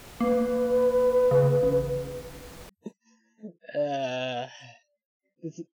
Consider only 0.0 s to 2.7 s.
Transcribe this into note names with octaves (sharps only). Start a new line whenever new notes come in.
A#3 B4
C#3
A1